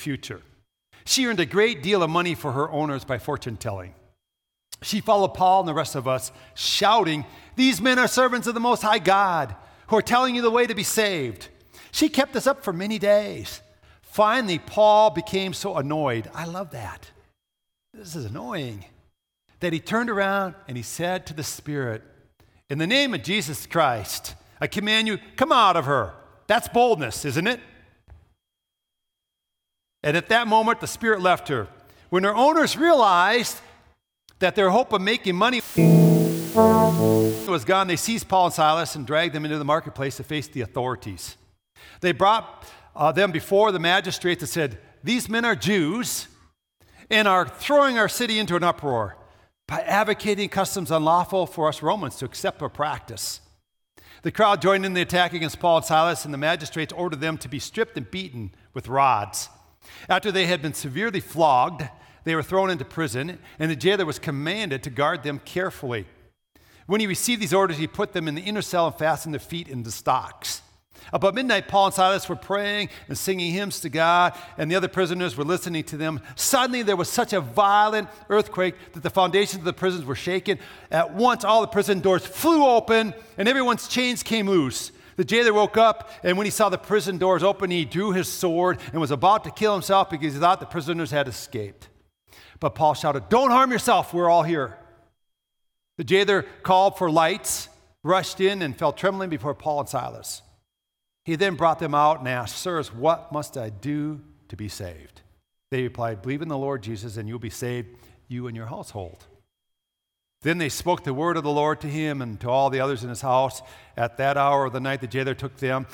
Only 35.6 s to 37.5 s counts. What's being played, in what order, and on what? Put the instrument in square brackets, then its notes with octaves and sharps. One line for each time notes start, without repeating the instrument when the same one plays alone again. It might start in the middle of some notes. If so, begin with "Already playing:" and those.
[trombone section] B2 D#3 A3 [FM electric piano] E3
[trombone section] F#2 A3
A2